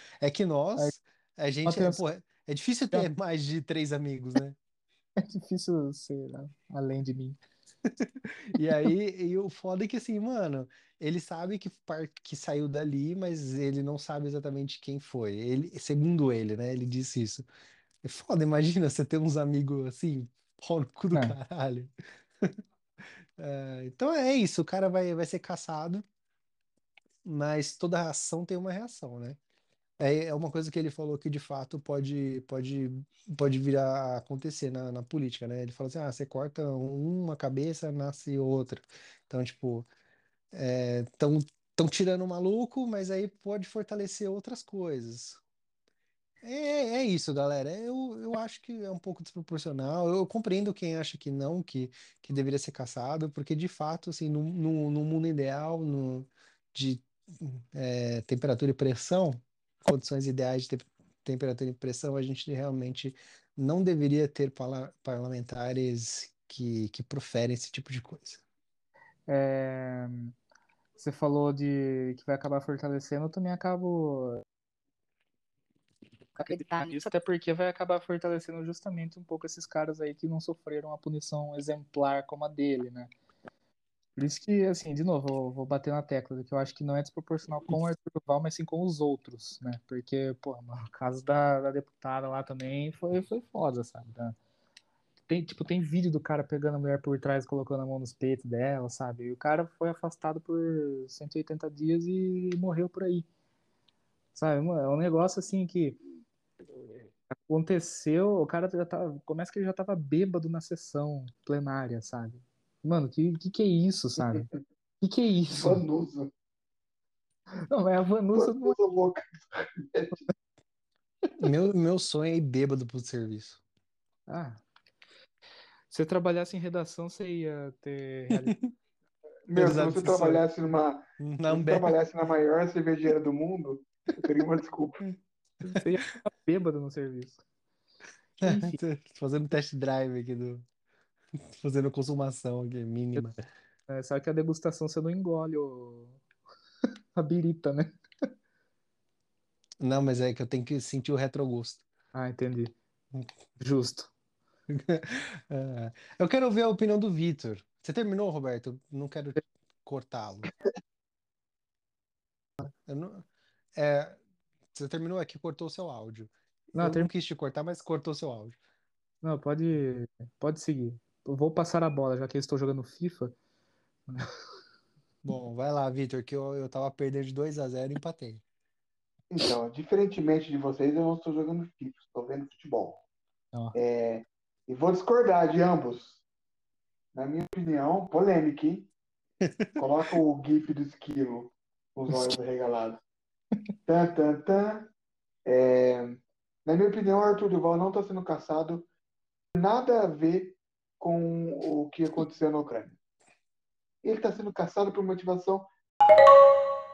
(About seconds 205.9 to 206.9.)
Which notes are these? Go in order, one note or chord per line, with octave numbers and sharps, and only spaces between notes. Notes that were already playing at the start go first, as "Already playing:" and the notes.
G#5
D#5
C#5
C#6